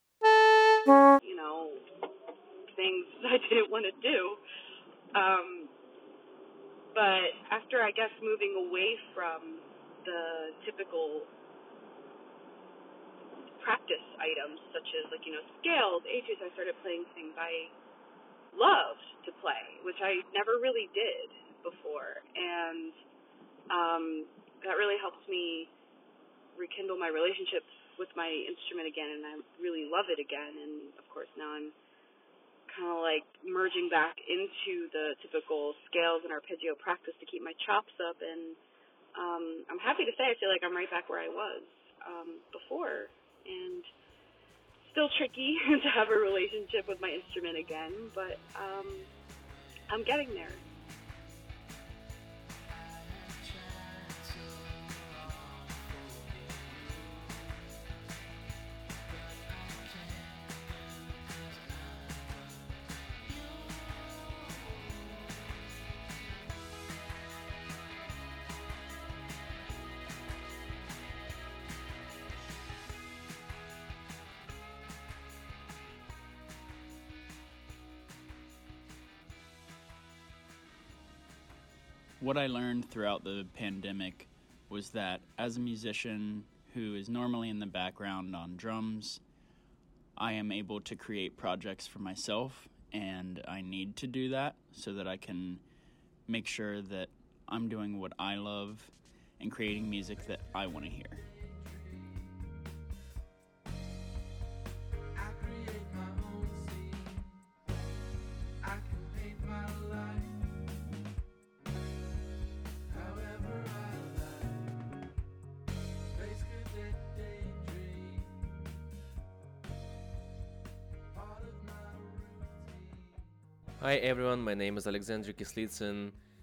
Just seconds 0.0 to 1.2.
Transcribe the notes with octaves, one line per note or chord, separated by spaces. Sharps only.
A4
C#4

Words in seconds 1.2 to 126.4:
you know, things I didn't want to do. Um, but after, I guess, moving away from the typical practice items, such as, like, you know, scales, etudes, I started playing things I loved to play, which I never really did before. And um, that really helps me rekindle my relationship with my instrument again, and I really love it again. And of course, now I'm kind of like merging back into the typical scales and arpeggio practice to keep my chops up. And um, I'm happy to say I feel like I'm right back where I was um, before, and still tricky to have a relationship with my instrument again, but um, I'm getting there. What I learned throughout the pandemic was that as a musician who is normally in the background on drums, I am able to create projects for myself, and I need to do that so that I can make sure that I'm doing what I love and creating music that I want to hear. Hi everyone, my name is Alexandr Kislitsyn.